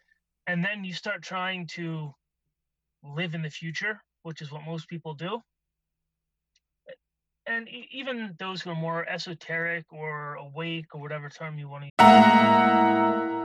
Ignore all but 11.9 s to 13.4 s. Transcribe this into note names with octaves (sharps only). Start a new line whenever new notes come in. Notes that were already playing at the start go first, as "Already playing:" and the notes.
A2 G#3 A#3 E5 F#5 A#5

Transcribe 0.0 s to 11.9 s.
and then you start trying to live in the future, which is what most people do. And even those who are more esoteric or awake or whatever term you want to